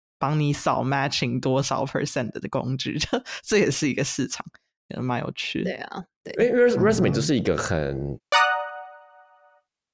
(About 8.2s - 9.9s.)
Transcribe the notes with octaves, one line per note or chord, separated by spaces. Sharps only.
D5 F#5 A#5 D#6 F#6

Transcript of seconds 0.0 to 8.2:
帮你扫 matching 多少 percent 的工具，这 这也是一个市场，也蛮有趣的。对啊，因为，res- resume 就是一个很，